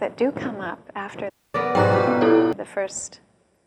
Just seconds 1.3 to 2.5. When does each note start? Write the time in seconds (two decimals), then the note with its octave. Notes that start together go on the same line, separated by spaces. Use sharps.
1.54 B3 A#4 D5
1.75 G#2 B2 G3 G5 A#5 F#6
1.91 F4 G4 B4
2.07 B3
2.21 E4 A4 C#5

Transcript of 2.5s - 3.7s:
the first